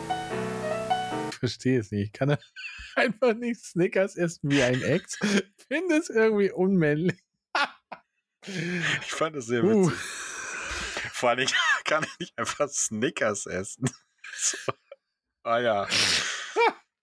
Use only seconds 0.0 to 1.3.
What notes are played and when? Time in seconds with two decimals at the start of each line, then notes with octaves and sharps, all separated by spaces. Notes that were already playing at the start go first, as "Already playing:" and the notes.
Already playing: E2 C3 E3 A3
0.10 F#5
0.30 B1 B2 A3
0.62 D#5
0.71 E5
0.90 F#5
1.11 C3 D#3 A3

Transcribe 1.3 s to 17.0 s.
verstehe es nicht. Ich kann einfach nicht Snickers essen wie ein Ex. Finde es irgendwie unmännlich. Ich fand das sehr Uh. witzig. Vor allem kann ich nicht einfach Snickers essen. So. Ah ja.